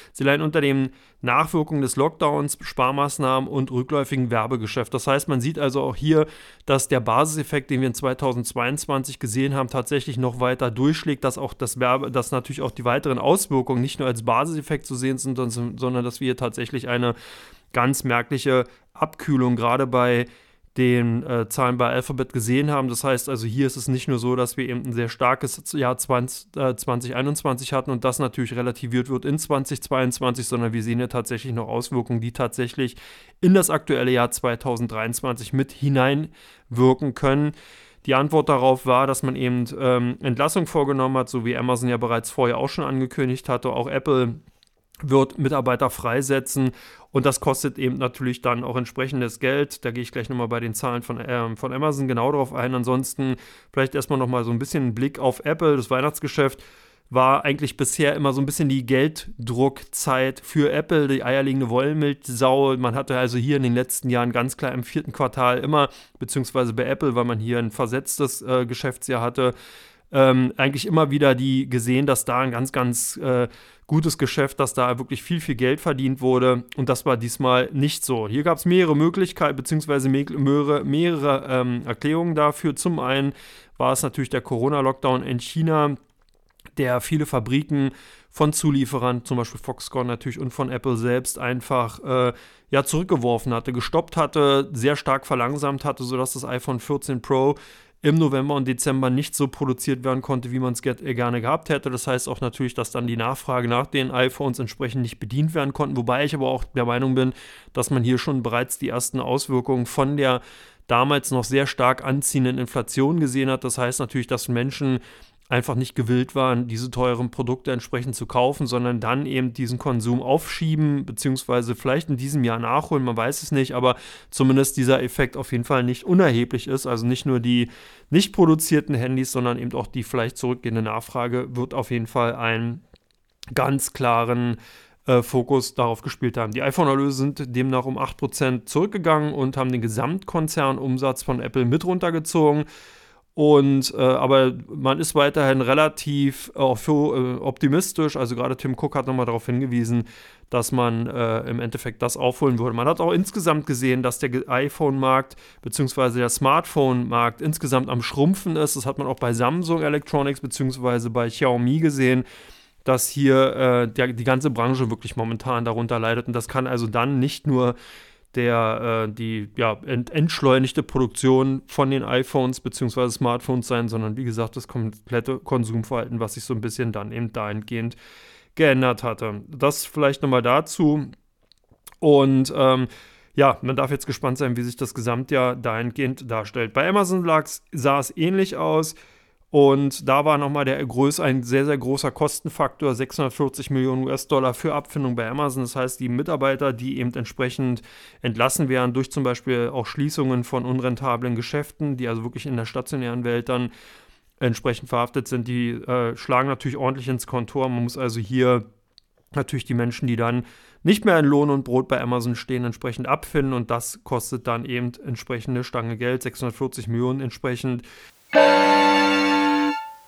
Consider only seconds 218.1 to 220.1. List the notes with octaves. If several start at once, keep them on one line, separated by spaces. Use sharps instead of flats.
D4 B4 C#5 D#5 G#5 A5 F6 C#7